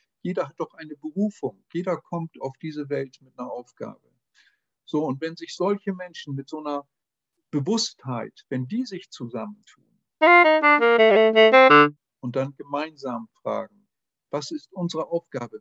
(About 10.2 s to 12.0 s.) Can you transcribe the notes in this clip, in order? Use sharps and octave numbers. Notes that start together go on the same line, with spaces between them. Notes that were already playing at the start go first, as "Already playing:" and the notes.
D#4
F4
D#4
D4
A#3
A3
G3
A3
A3
C4
D3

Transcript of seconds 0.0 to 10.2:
Jeder hat doch eine Berufung. Jeder kommt auf diese Welt mit einer Aufgabe. So, und wenn sich solche Menschen mit so einer Bewusstheit, wenn die sich zusammentun